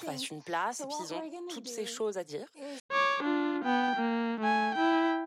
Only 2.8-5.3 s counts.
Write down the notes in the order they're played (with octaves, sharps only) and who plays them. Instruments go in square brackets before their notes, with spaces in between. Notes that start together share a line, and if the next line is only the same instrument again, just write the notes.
[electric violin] C#5 D6
D4 F4
B3 G5
A#3
A3 G#5
E4 G5